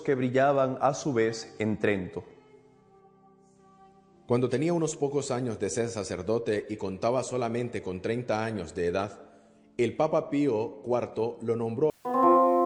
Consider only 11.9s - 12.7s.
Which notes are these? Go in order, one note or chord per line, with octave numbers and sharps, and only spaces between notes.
B3
C4
F3